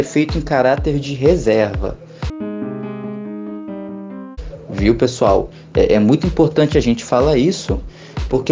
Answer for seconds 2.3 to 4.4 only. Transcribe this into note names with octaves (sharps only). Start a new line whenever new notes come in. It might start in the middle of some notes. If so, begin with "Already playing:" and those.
Already playing: D#4
G#3
C3
G#3
G#3
D#4
D#4
G3
G3
C4